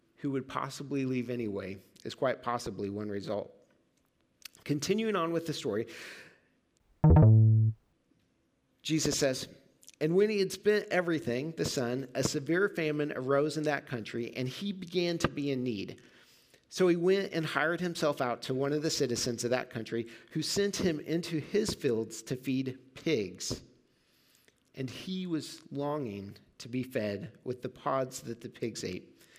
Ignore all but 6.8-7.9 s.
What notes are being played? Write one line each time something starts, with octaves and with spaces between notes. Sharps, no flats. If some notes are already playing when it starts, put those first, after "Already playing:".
D#3
E2
D#3
A2